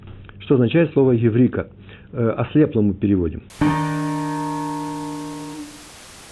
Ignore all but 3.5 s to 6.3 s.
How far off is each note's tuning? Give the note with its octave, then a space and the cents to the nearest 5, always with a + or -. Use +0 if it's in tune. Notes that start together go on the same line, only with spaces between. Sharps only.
D#3 +0 D4 +0